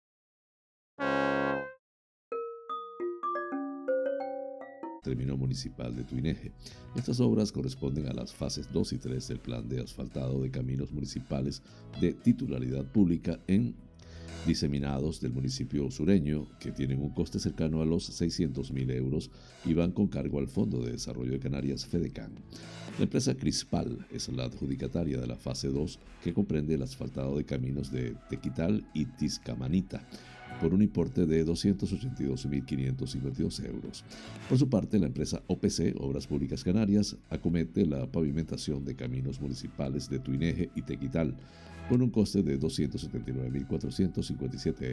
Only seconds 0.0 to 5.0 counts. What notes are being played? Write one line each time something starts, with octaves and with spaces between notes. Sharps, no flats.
C#2 C#4 C5
A#4
D#6
F4
D6
D5
C#4
C5
C#5
G5
F5
E4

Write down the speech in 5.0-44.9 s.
término municipal de Tuineje. Estas obras corresponden a las fases 2 y 3 del plan de asfaltado de caminos municipales de titularidad pública en diseminados del municipio sureño, que tienen un coste cercano a los 600 mil euros y van con cargo al Fondo de Desarrollo de Canarias, FEDECAN. La empresa Crispal es la adjudicataria de la fase 2, que comprende el asfaltado de caminos de Tequital y Tizcamanita por un importe de 282.552 euros. Por su parte, la empresa OPC, Obras Públicas Canarias, acomete la pavimentación de caminos municipales de Tuineje y Tequital, con un coste de 279.457